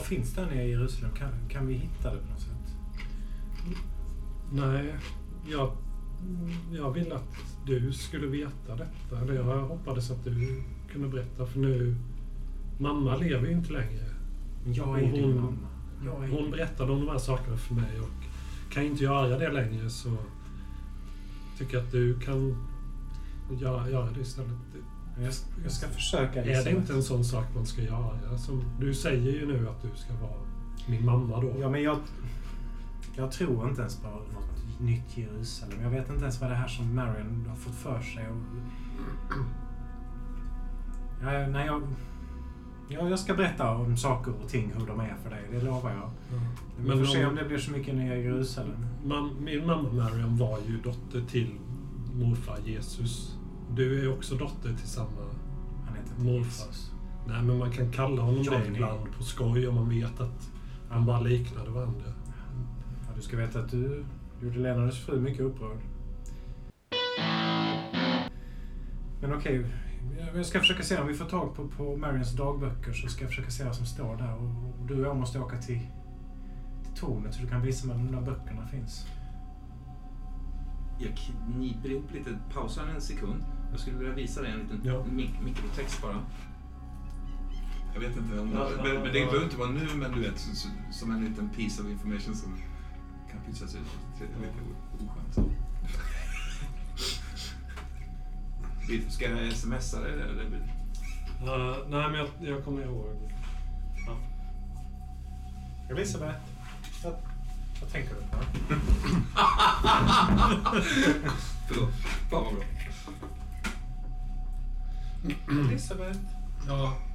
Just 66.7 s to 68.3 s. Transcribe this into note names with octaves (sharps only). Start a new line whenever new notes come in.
B4
A2 E3
F2 B2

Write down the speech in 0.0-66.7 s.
finns den i Jerusalem? Kan, kan vi hitta det på något sätt? nej. Jag, jag ville att du skulle veta detta. Eller jag hoppades att du kunde berätta. För nu... Mamma lever ju inte längre. Men jag är din Hon- mamma. Jag är Hon berättade om de här sakerna för mig och kan inte göra det längre så tycker jag att du kan göra, göra det istället. Jag, ska- jag ska försöka. Är det inte en sån sak man ska göra? Som, du säger ju nu att du ska vara min mamma då. Ja, men jag... Jag tror inte ens på något nytt Jerusalem. Jag vet inte ens vad det här som Marion har fått för sig. Och... Ja, nej, jag... Ja, jag ska berätta om saker och ting, hur de är för dig. Det lovar jag. Ja. Men vi Men får se om- om det blir så mycket nya Jerusalem. Man, min mamma Mariam var ju dotter till morfar Jesus. Du är också dotter till samma... Han heter Morfar. Nej, men man kan kalla honom det Johnny. ibland på skoj om man vet att han bara liknade varandra. Ja, du ska veta att du gjorde Lennarts fru mycket upprörd.